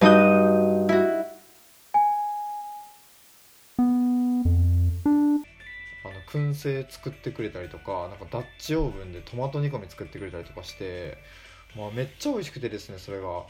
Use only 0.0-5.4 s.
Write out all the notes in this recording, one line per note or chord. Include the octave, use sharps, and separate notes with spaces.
G2 D#4 F#4 D#6 G6
E4 F#4
G#5
B3
F2
D4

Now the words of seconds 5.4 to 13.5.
あの燻製作ってくれたりとかなんかダッチオーブンでトマト煮込み作ってくれたりとかしてまあ、めっちゃ美味しくてですねそれが。